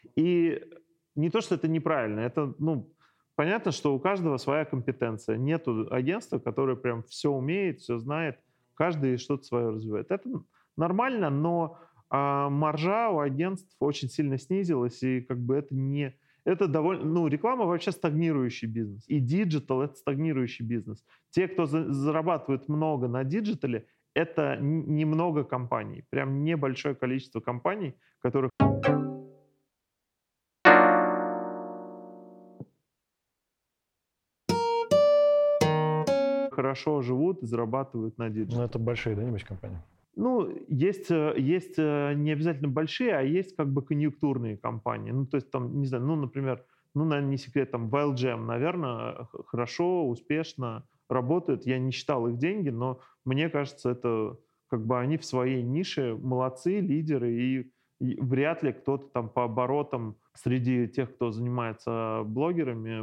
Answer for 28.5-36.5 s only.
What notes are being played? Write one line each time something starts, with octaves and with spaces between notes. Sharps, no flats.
D#2 G#2 C3 E3 G#3 C#4
D3 C4 G4 C#5 G5 E6
F#3 A#3 D4 D#4 F4 F#4
A#4
D5
D#3
C#4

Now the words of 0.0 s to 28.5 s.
И не то, что это неправильно, это, ну, понятно, что у каждого своя компетенция. Нету агентства, которое прям все умеет, все знает, каждый что-то свое развивает. Это нормально, но а маржа у агентств очень сильно снизилась, и как бы это не... Это довольно... Ну, реклама вообще стагнирующий бизнес. И диджитал— это стагнирующий бизнес. Те, кто за, зарабатывает много на диджитале, это немного компаний, прям небольшое количество компаний, которые